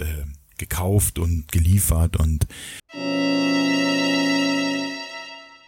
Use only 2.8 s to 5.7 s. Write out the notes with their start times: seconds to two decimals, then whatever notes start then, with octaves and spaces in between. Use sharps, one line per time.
2.95 B2 F3 C#4 E5 A#5